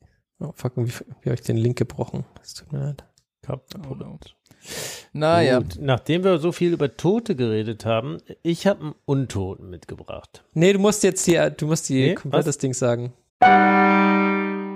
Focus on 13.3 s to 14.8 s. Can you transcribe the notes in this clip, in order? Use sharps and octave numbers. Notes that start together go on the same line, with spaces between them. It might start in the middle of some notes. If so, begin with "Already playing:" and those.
G3 D#4 F#5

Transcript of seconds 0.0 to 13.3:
Oh, fuck, wie, wie habe ich den Link gebrochen? Es tut mir leid. Kaputt. Oh. Naja, Gut, nachdem wir so viel über Tote geredet haben, ich habe einen Untoten mitgebracht. Nee, du musst jetzt die, du musst die Nee, komplettes Ding sagen.